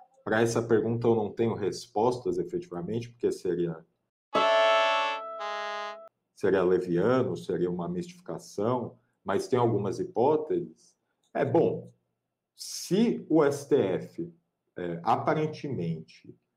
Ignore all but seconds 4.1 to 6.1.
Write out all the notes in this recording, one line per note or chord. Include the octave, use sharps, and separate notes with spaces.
D4 A4 C#5 E5
G#3